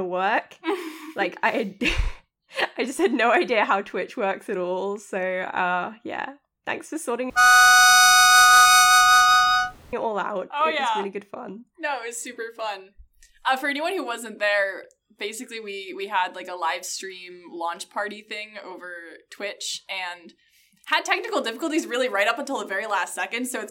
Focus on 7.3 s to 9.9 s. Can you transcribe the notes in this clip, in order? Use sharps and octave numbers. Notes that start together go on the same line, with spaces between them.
F#5 D#6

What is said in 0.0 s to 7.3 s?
work. like, I had, I just had no idea how Twitch works at all. So, uh, yeah, thanks for sorting